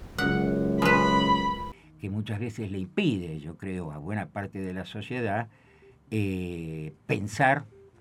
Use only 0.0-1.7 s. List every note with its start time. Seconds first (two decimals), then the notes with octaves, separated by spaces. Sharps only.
0.18 C#2 F#2 F#5
0.82 F3 B4 B5